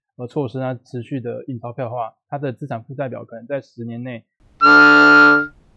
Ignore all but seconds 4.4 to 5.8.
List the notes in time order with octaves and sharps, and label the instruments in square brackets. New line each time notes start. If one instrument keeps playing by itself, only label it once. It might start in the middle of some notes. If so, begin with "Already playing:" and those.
[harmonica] D3 F6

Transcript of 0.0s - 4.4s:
呃措施，它持续的印钞票的话，它的资产负债表可能在十年内